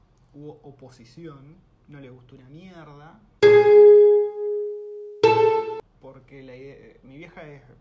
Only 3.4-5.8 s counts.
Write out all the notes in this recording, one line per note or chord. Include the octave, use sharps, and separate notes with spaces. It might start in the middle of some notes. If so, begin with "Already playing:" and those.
G#4
A4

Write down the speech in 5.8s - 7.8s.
porque la idea- mi vieja es